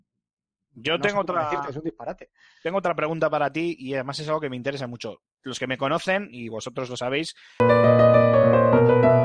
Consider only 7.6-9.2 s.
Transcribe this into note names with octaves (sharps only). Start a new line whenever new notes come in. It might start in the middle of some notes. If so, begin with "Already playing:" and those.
Already playing: A#2 B4
D5
A#2 D#5
D#5
A#2 D5
C#5
A#2
C5
B2 A#4
B4
B2 E5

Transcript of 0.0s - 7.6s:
Yo No tengo otra, decirte, es un disparate. tengo otra pregunta para ti y además es algo que me interesa mucho. Los que me conocen, y vosotros lo sabéis,